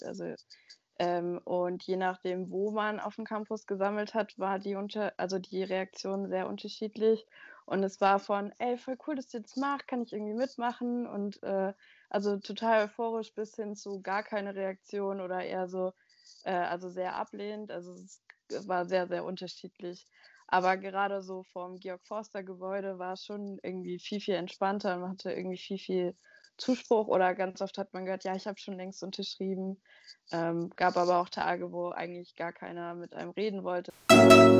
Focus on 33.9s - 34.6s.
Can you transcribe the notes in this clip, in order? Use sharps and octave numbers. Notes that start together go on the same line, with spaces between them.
A2 F#3 A#3 C#4 F#4 E5 E6
E5 E6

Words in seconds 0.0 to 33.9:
also ähm, und je nachdem, wo man auf dem Campus gesammelt hat, war die unter, also die Reaktion sehr unterschiedlich. Und es war von, ey, voll cool, dass du jetzt machst, kann ich irgendwie mitmachen und äh, also total euphorisch bis hin zu gar keine Reaktion oder eher so, äh, also sehr ablehnend. Also es war sehr, sehr unterschiedlich. Aber gerade so vom Georg Forster Gebäude war es schon irgendwie viel, viel entspannter und man hatte irgendwie viel, viel Zuspruch oder ganz oft hat man gehört, ja, ich habe schon längst unterschrieben. Ähm, gab aber auch Tage, wo eigentlich gar keiner mit einem reden wollte.